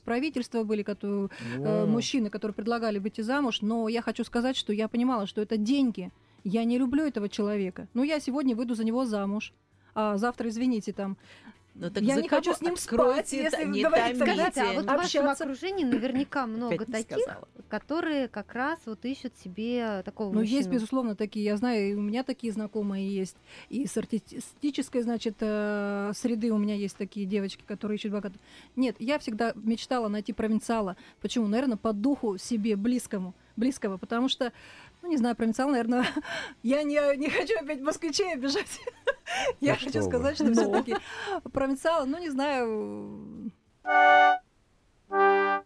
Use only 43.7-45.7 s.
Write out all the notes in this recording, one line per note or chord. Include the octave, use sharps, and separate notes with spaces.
D4 G4 D5 F#5
G3 D4 G4